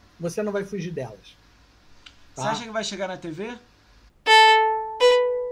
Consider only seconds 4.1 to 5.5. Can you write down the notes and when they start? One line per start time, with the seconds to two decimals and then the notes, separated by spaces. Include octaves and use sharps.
4.27 A4
5.01 B4